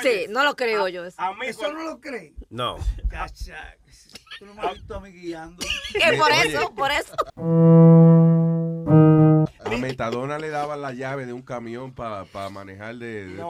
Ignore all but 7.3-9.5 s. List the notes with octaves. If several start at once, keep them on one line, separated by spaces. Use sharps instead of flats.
E3
D#3